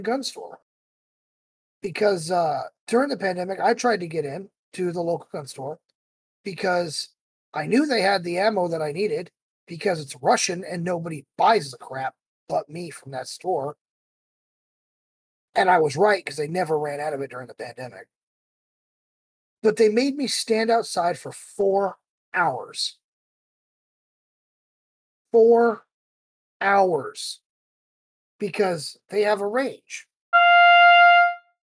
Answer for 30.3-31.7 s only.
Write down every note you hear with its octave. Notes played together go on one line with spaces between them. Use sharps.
F5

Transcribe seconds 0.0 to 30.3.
gun store. Because uh, during the pandemic, I tried to get in to the local gun store because I knew they had the ammo that I needed because it's Russian and nobody buys the crap but me from that store. And I was right because they never ran out of it during the pandemic. But they made me stand outside for four hours. Four hours because they have a range.